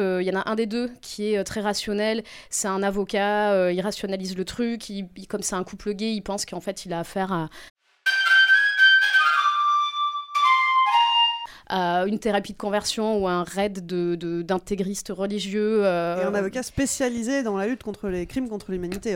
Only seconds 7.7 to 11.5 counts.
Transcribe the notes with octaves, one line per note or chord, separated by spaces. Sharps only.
G6
F6
G6
G6
G#6
G6
G#6
G6
D#6
F6
D#6
D6
D6
C6
G#5
A#5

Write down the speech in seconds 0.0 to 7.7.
euh, Il y en a un des deux qui est euh, très rationnel. C'est un avocat, euh, il rationalise le truc. Comme c'est un couple gay, il pense qu'en fait, il a affaire à,